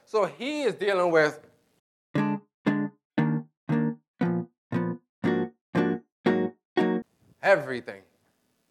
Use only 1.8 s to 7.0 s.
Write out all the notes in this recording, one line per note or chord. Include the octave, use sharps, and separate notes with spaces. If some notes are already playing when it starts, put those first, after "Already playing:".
D3 G#3 D4
D3 G#3 D4
D#2 D#3 A#3 D4
D#2 D#3 A#3 D4
A#2 F3 B3
A#2 F3 B3
G#2 F3 A#3 D4 F#4
G#2 F3 A#3 D4 F#4
G#2 F#3 A#3 D#4 F#4
F#3 A#3 D#4 F#4